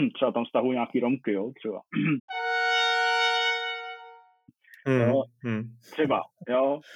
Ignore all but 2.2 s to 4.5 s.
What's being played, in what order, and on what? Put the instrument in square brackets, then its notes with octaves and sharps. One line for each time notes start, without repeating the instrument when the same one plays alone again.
[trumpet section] A#4 F#5